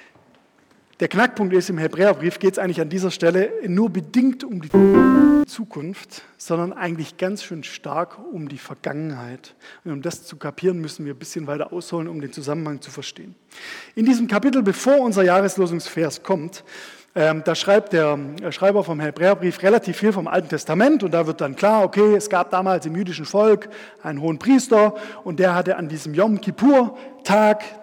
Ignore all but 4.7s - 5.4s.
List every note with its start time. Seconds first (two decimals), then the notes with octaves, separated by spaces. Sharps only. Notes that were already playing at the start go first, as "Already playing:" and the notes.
4.74 G3
4.94 C4
5.14 D4